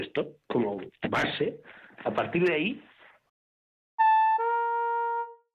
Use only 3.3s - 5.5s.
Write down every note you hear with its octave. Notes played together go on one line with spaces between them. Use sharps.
A5
A#4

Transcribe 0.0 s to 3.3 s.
esto, como base, a partir de ahí,